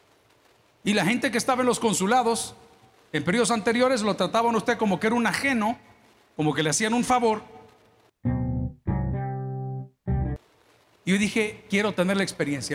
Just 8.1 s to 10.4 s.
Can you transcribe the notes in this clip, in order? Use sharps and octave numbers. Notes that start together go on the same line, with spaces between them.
D1 B2 C4
C2 G#2 F#3
C3 G3
D#1 C2 G3
C2 D3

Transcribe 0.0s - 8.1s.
Y la gente que estaba en los consulados en periodos anteriores lo trataban a usted como que era un ajeno, como que le hacían un favor.